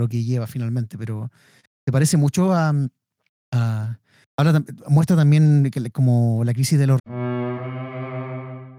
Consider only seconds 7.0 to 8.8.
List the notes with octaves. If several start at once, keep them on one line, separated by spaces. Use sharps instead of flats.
B2
C3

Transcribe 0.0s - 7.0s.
lo que lleva finalmente. Pero se parece mucho a. a- ahora muestra también que como la crisis de los